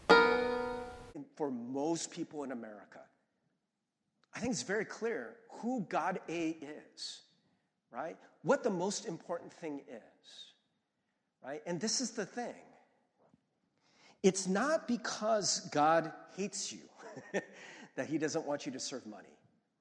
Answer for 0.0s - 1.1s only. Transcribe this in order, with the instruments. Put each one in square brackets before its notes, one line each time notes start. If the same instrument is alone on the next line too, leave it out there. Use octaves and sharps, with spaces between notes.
[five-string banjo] B3 A#4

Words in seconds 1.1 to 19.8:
for most people in America, I think it's very clear who God A is, right? What the most important thing is, right? And this is the thing it's not because God hates you that he doesn't want you to serve money,